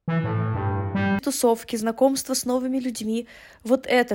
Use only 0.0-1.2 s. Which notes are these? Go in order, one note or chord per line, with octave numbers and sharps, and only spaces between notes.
E3
A2
G2
G3